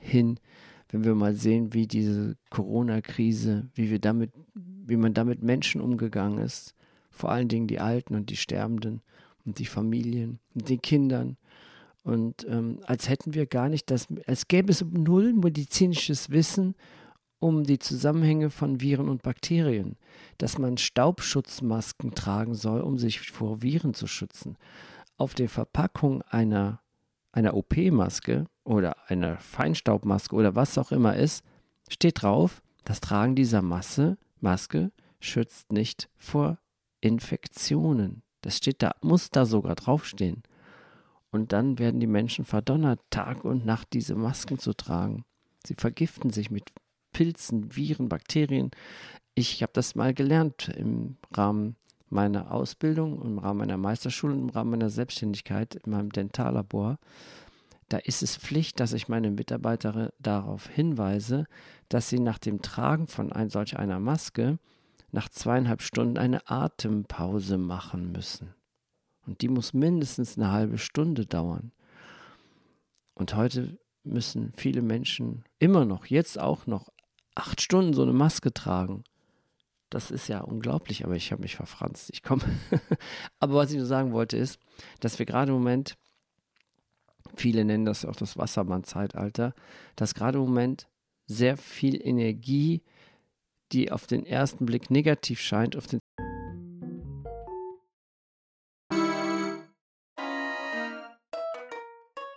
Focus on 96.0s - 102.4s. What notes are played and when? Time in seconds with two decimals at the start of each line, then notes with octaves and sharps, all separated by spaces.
96.18 A1 F#2 B3 A#4 A5 G#6
96.48 F3
96.82 D#3 F3 B3
97.01 C#2 C#3
97.25 G#1 A#4 F5
97.47 F#4 A5
98.90 D#3 G3 E4 C#7
100.18 E3 B3 C#4 F4 D#5 A#5 B5
100.72 A#3 D#4 F6
101.33 E5
101.54 B3
101.71 A#4
102.17 C#5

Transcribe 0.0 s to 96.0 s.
hin, wenn wir mal sehen, wie diese Corona-Krise, wie wir damit, wie man damit Menschen umgegangen ist, vor allen Dingen die Alten und die Sterbenden und die Familien und die Kindern. Und ähm, als hätten wir gar nicht das, als gäbe es null medizinisches Wissen um die Zusammenhänge von Viren und Bakterien, dass man Staubschutzmasken tragen soll, um sich vor Viren zu schützen. Auf der Verpackung einer, einer OP-Maske oder einer Feinstaubmaske oder was auch immer ist, steht drauf, das Tragen dieser Masse, Maske schützt nicht vor Infektionen. Das steht da, muss da sogar draufstehen. Und dann werden die Menschen verdonnert, Tag und Nacht diese Masken zu tragen. Sie vergiften sich mit Pilzen, Viren, Bakterien. Ich habe das mal gelernt im Rahmen meiner Ausbildung, im Rahmen meiner Meisterschule und im Rahmen meiner Selbstständigkeit in meinem Dentallabor. Da ist es Pflicht, dass ich meine Mitarbeiter darauf hinweise, dass sie nach dem Tragen von ein, solch einer Maske nach zweieinhalb Stunden eine Atempause machen müssen. Und die muss mindestens eine halbe Stunde dauern. Und heute müssen viele Menschen immer noch, jetzt auch noch, acht Stunden so eine Maske tragen. Das ist ja unglaublich, aber ich habe mich verfranst. Ich komme. aber was ich nur sagen wollte ist, dass wir gerade im Moment, viele nennen das auch das Wassermann-Zeitalter, dass gerade im Moment sehr viel Energie die auf den ersten Blick negativ scheint, auf den